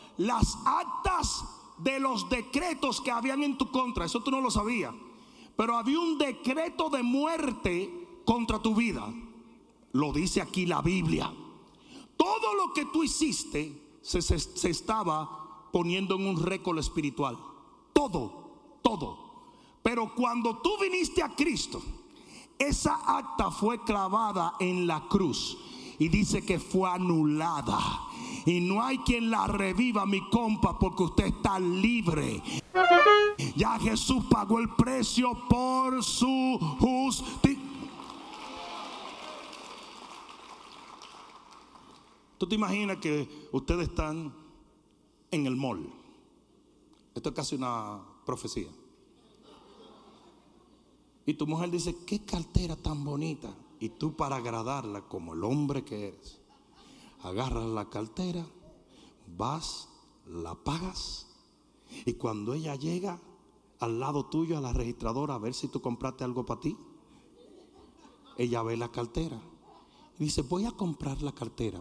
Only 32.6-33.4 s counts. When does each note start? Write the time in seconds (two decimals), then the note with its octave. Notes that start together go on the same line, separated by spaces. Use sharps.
32.76 F#4
32.83 F5
32.90 F4
32.98 D5
33.05 G#4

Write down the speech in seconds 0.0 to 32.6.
las actas de los decretos que habían en tu contra. Eso tú no lo sabías. Pero había un decreto de muerte contra tu vida. Lo dice aquí la Biblia. Todo lo que tú hiciste se, se estaba poniendo en un récord espiritual. Todo, todo. Pero cuando tú viniste a Cristo, esa acta fue clavada en la cruz y dice que fue anulada. Y no hay quien la reviva, mi compa, porque usted está libre.